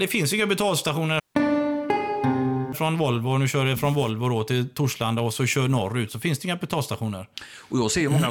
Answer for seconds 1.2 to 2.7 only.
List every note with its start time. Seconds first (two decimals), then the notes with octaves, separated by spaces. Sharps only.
1.36 D4
1.90 G#4
2.24 C3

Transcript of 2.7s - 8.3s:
från Volvo. Nu kör det från Volvo då till Torslanda och så kör norrut. Så finns det inga betalstationer. Och jag ser ju många